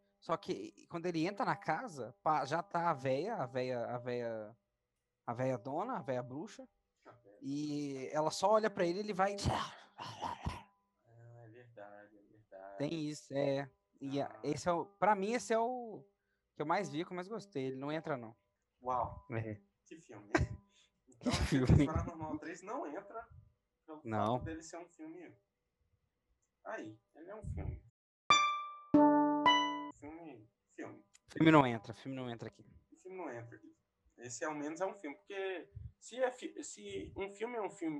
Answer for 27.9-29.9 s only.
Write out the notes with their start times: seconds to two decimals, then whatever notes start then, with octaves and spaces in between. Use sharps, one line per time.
28.30 D6
28.94 D4
29.46 B5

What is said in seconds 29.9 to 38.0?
Filme. Filme. Filme não entra, filme não entra aqui. O filme não entra aqui. Esse ao menos é um filme, porque se, é se um filme é um filme